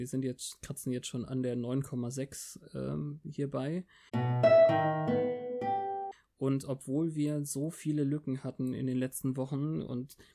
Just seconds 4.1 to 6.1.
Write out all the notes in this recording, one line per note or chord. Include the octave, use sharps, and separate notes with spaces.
B2
E5
D#3
B3
G4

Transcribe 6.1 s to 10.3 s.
Und obwohl wir so viele Lücken hatten in den letzten Wochen und